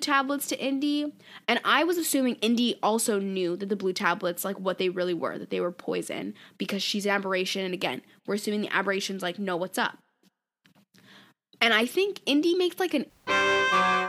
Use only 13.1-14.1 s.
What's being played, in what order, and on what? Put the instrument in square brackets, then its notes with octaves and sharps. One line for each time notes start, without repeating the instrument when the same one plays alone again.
[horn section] G2 G3 [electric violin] C5
[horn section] F#3 [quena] D6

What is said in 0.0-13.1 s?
tablets to Indie, and I was assuming Indie also knew that the blue tablets like what they really were, that they were poison because she's an aberration, and again, we're assuming the aberrations like know what's up. And I think Indie makes like an